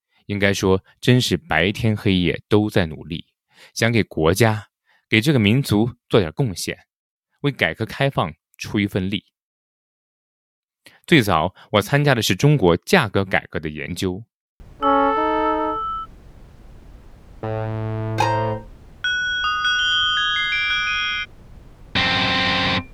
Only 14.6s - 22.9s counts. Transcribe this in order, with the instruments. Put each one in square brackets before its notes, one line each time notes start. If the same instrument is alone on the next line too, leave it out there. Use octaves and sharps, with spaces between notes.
[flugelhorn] C#4 [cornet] A4 [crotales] E6
[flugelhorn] D#4
[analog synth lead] A2
[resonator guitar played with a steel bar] C5 G#5 A#5
[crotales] F#6
D#6
F#6
G7
G7
G#6
C7
D7
F#6
D#7
[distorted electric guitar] F#2 C4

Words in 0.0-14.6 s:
应该说真是白天黑夜都在努力。想给国家、给这个民族做点贡献，为改革开放出一份力。最早我参加的是中国价格改革的研究，